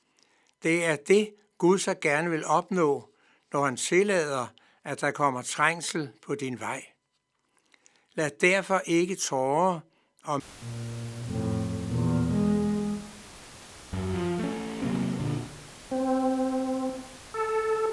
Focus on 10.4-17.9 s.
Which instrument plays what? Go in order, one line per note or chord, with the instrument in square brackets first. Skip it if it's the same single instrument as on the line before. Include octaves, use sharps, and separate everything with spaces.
[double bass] A#2
F2 A2
E2 A#2
G#3
[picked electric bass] F#2
F3
A3 C#4
C3 F#3 A#3 C4
A#2 D3
[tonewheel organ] C4
A4